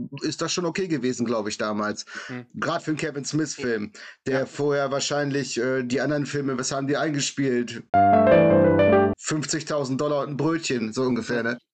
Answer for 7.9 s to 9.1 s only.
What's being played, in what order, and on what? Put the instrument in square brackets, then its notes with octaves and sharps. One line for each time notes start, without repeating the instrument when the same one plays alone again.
[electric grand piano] G2 F5
A3 E5
C5
E3 D5
G2 C5
B4
G2
D5
A3
G4